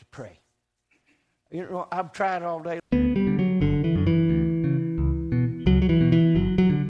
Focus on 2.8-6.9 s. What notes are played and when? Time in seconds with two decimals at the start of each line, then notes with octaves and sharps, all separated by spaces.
2.92 D2 B3
3.16 G3
3.27 D3
3.39 F#3
3.61 G1 D3
3.84 E3
3.96 F#2 D3
4.07 E3
4.29 D2
4.64 C#3
4.98 C#2
5.32 B2
5.66 C#2 F#3
5.82 F#3
5.89 E3
6.01 B2
6.12 E3
6.35 G1 F#3
6.58 F#3
6.70 D3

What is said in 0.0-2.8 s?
pray. You know, I've tried all day